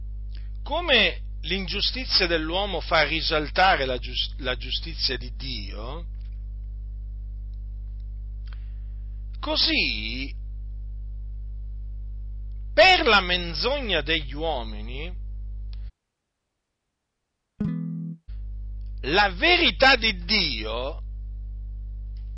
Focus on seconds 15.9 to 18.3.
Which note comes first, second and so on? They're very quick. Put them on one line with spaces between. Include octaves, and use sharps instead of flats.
G#3 E3 B3